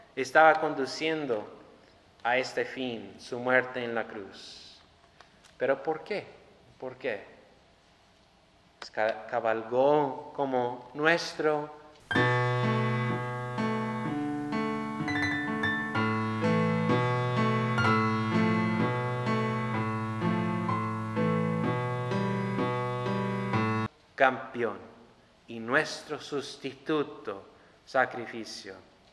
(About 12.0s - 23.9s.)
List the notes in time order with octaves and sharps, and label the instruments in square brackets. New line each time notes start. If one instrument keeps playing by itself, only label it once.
[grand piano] G6
B2 A6
A3
B2
A3
D3
A3
D3
B6
A6
B6
A6
A3
A6
A2 F6
E3 A3
B2
A3
F6
A2 E6
F3 A3
B2
A3
A2
F3 A3
A2 C6
E3 A3
B2
G3
B2
G3
A2